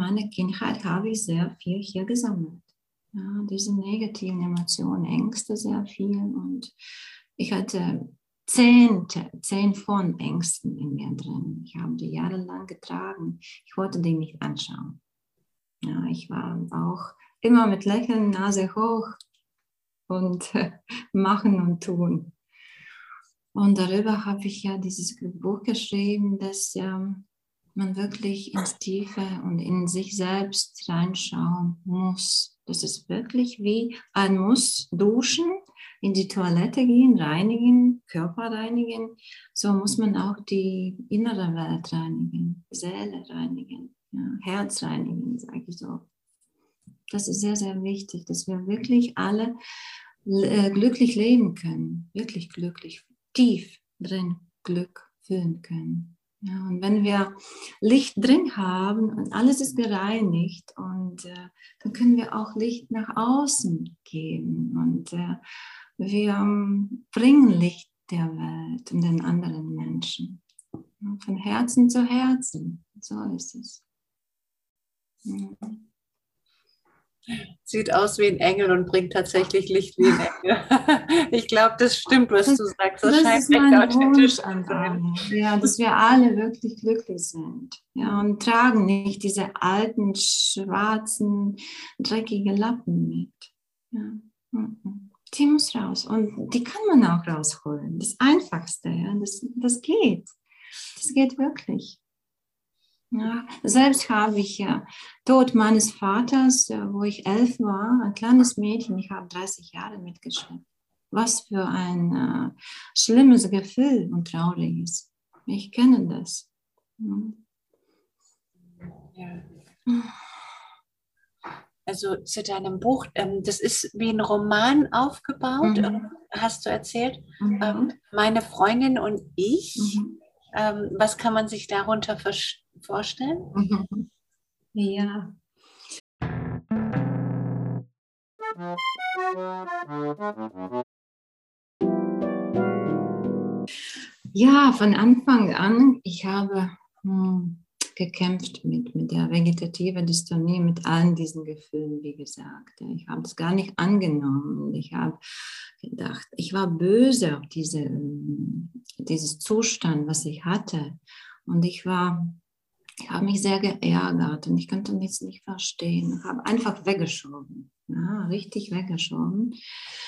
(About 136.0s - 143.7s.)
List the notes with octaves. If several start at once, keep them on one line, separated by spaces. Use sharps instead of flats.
A#1 E2 B2 D3
D1 A3
B2 E3 F#3 C#4
A4
F3
C6
F#5
F#4
F#3
F4
D3
G#3
A2
F#2
B2
F3 G3 B3 E4 F4 G4
B3 C#5 D5
A#2 G3 G#3 F#4 B4 F5
D#3 D#4 F4
G3 B3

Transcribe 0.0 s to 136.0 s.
meiner Kindheit habe ich sehr viel hier gesammelt. Ja, diese negativen Emotionen, Ängste sehr viel. Und ich hatte zehn, zehn von Ängsten in mir drin. Ich habe die jahrelang getragen. Ich wollte die nicht anschauen. Ja, ich war auch immer mit Lächeln, Nase hoch und machen und tun. Und darüber habe ich ja dieses Buch geschrieben, dass ähm, man wirklich ins Tiefe und in sich selbst reinschauen muss. Das ist wirklich wie ein Muss duschen, in die Toilette gehen, reinigen, Körper reinigen. So muss man auch die innere Welt reinigen, Seele reinigen, ja, Herz reinigen, sage ich so. Das ist sehr, sehr wichtig, dass wir wirklich alle äh, glücklich leben können, wirklich glücklich, tief drin Glück fühlen können. Ja, und wenn wir Licht drin haben und alles ist gereinigt, und äh, dann können wir auch Licht nach außen geben und äh, wir ähm, bringen Licht der Welt und den anderen Menschen. Ja, von Herzen zu Herzen, so ist es. Ja. Sieht aus wie ein Engel und bringt tatsächlich Licht wie ein Engel. ich glaube, das stimmt, was du sagst. Das, das scheint ist mein authentisch an sein. Ja, dass wir alle wirklich glücklich sind. Ja, und tragen nicht diese alten, schwarzen, dreckigen Lappen mit. Ja. Die muss raus. Und die kann man auch rausholen. Das Einfachste, ja. das, das geht. Das geht wirklich. Ja, selbst habe ich ja Tod meines Vaters, wo ich elf war, ein kleines Mädchen, ich habe 30 Jahre mitgeschleppt. Was für ein äh, schlimmes Gefühl und trauriges. Ich kenne das. Ja. Also zu deinem Buch, ähm, das ist wie ein Roman aufgebaut, mhm. Ähm, hast du erzählt. Mhm. Ähm, meine Freundin und ich. Mhm. Ähm, was kann man sich darunter verstehen? Vorstellen? Ja.